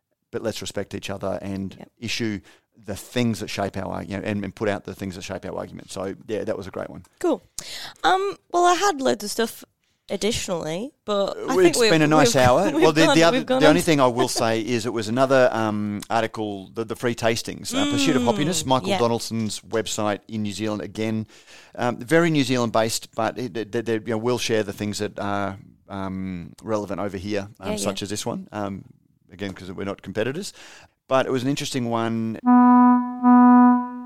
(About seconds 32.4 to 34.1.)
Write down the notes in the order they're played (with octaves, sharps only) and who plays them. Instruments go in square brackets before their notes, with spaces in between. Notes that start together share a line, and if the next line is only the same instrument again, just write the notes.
[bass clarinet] B3
B3